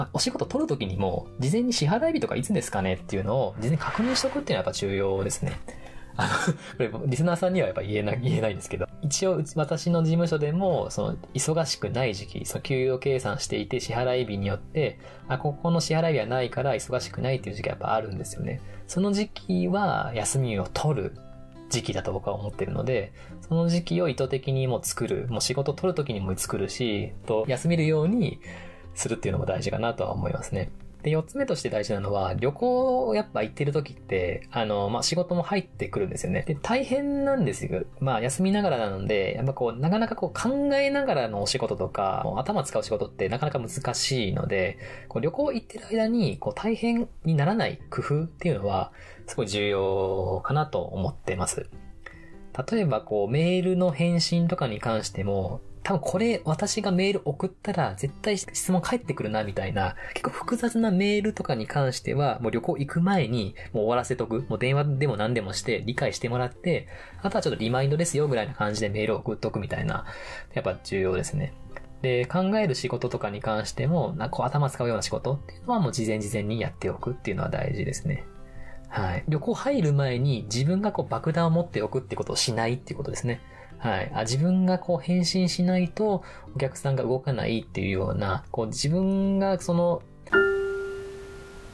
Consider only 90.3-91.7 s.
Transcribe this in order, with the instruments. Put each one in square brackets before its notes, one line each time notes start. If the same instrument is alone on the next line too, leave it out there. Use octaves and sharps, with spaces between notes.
[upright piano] G4 F6 A6